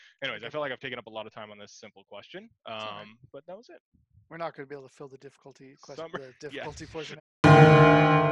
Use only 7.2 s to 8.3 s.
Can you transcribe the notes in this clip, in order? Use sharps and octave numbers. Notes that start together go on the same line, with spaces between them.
D2 D#3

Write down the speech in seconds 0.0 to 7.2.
anyways, I feel like I've taken up a lot of time on this simple question. all right. Um, but that was it. We're not going to be able to fill the difficulty question, Summer- the difficulty portion